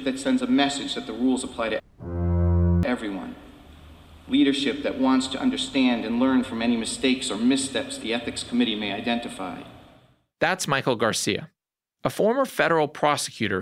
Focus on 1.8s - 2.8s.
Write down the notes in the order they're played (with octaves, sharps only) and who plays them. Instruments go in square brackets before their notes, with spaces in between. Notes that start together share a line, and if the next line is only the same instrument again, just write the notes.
[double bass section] F2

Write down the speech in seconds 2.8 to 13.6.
everyone. Leadership that wants to understand and learn from any mistakes or missteps the Ethics Committee may identify. That's Michael Garcia a former federal prosecutor